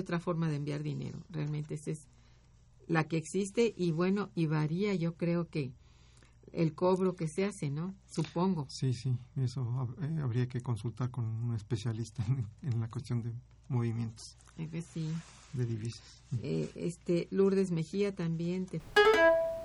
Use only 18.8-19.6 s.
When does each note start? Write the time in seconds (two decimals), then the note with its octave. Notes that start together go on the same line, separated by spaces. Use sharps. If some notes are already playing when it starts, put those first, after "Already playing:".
18.96 G#4
19.05 A4
19.14 E4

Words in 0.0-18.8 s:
otra forma de enviar dinero. Realmente esa es la que existe y bueno, y varía yo creo que el cobro que se hace, ¿no? Supongo. Sí, sí, eso eh, habría que consultar con un especialista en, la cuestión de movimientos. sí. De divisas. Eh, este Lourdes Mejía también te